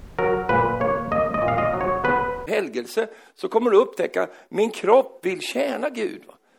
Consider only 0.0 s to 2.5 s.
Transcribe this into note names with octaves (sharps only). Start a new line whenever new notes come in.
F#3 A#4
A#2 B4
A#3 C#5
A#3 D#5
D#5
A#2
F5
D#5
F#3
C#5
B3 B4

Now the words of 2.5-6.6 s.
helgelse så kommer du upptäcka att min kropp vill tjäna Gud.